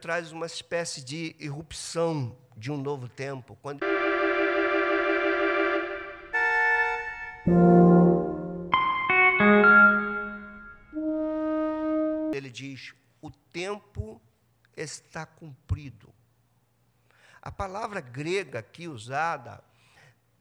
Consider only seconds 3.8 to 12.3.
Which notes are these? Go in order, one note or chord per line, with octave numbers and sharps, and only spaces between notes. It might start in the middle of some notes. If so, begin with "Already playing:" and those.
E4 F4 G4 D5
A#4 F#5 A5 A6
D#2 F3 F4
C6
F#4
G#3
F6
D#4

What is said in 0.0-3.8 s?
traz uma espécie de irrupção de um novo tempo, quando